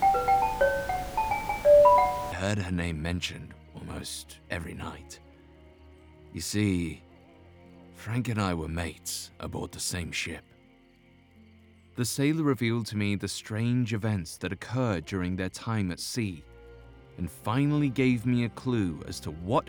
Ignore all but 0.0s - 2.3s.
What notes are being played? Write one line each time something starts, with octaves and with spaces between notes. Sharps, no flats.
G5
B4
G5
A5
C#5
F#5
A5
G#5
G#5
D5
B5
F#5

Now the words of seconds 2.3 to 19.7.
heard her name mentioned almost every night. You see, Frank and I were mates aboard the same ship. The sailor revealed to me the strange events that occurred during their time at sea, and finally gave me a clue as to what